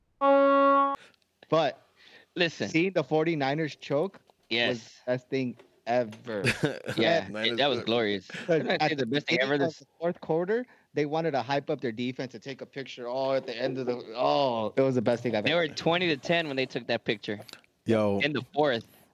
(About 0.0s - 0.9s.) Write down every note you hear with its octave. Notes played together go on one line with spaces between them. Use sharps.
C#4